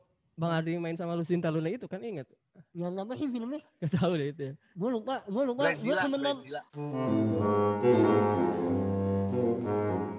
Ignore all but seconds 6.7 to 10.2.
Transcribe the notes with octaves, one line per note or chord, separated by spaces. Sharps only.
D3
C3
A2
G2
G#2
B2
A2
G#2
F2
F2
G2
B2
A#2
G#2
F#2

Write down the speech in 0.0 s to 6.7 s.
Bang Adi main sama Lucinta Luna itu kan inget? Yang apa sih filmnya? Gak tahu deh itu ya. Gue lupa, gue lupa, gue cuma non, Brezila.